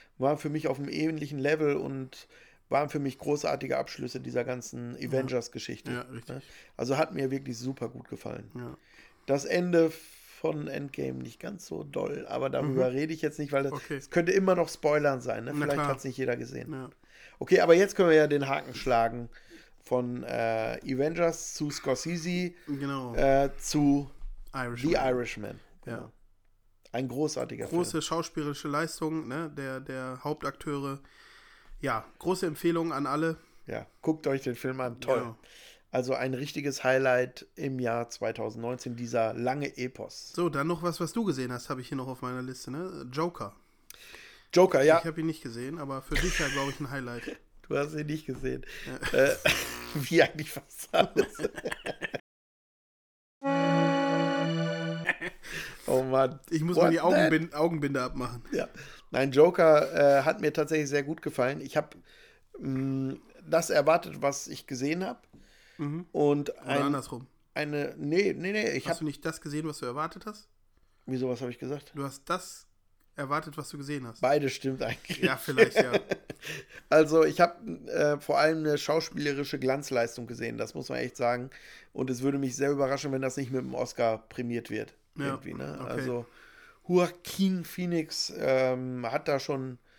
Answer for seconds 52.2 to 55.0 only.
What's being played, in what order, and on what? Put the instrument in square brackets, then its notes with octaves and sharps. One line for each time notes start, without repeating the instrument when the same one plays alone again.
[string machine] E3 D5 F#6 [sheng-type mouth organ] C#4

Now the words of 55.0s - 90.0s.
Oh Mann. Ich muss What mal die that? Augenbinde, abmachen. Ja. Nein, Joker äh, hat mir tatsächlich sehr gut gefallen. Ich habe das erwartet, was ich gesehen habe. Und Oder ein, andersrum. Eine. Nee, nee, nee. Ich Hast habe. du nicht das gesehen, was du erwartet hast? Wieso, was habe ich gesagt? Du hast das erwartet, was du gesehen hast. Beides stimmt eigentlich. Ja, vielleicht, ja. Also ich habe äh, vor allem eine schauspielerische Glanzleistung gesehen, das muss man echt sagen. Und es würde mich sehr überraschen, wenn das nicht mit dem Oscar prämiert wird. Ja, irgendwie, ne? okay. Also Joaquin Phoenix ähm, hat da schon.